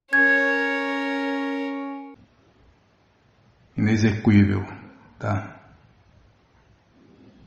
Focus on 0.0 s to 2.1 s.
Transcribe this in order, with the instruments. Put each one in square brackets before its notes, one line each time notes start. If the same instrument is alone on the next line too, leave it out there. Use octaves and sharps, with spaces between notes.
[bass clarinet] C#4 [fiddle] A#4 C#5 [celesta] G#6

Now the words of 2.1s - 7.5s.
Inexequível, tá?